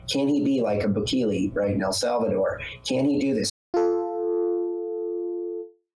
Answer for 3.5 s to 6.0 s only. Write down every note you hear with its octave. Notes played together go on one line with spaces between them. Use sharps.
F4 A4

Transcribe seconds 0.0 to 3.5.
Can he be like a Bukele right in el salvador? Can he do this?